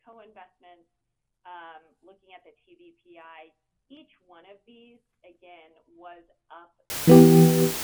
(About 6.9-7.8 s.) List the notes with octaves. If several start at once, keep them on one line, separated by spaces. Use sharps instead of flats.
E3 B3 G4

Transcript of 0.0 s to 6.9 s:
co-investments, um, looking at the TVPI, each one of these, again, was up